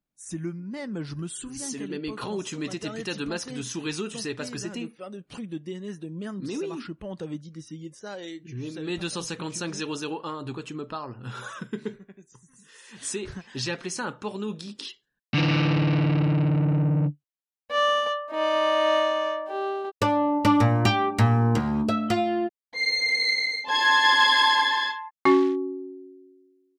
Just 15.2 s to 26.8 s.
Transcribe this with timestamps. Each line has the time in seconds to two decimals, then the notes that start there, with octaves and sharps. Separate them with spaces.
15.34 D3 E3
17.71 D5
18.31 D#4 D5
19.48 G4
20.02 D4
20.45 D4
20.60 A#2
20.85 G4
21.18 A#2
21.55 D2
21.89 E5
22.10 F4
22.76 C7
23.68 A5 C6 G#6 A6
25.25 C#4 F#4